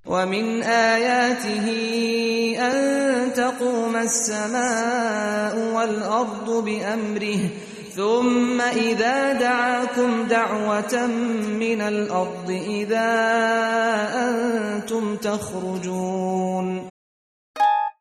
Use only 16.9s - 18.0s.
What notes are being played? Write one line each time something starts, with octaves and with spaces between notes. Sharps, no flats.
D#5 G#5 A5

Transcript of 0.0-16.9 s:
و من آیاته ان تقوم السماء والارض بامره ثم اذا دعاكم دعوة من الارض اذا انتم تخرجون.